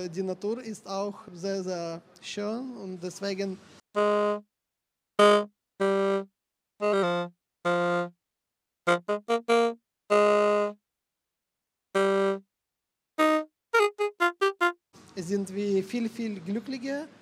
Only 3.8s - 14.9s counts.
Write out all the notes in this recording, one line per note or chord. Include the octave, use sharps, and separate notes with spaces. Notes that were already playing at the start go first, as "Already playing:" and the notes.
G#3
G#3
G3
G#3
G3
F3
F3
F3
G#3
A#3
A#3
G#3
G3
D#4
A#4
G#4
G#4
F4
G4
F4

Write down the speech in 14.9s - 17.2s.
sind wir viel viel glücklicher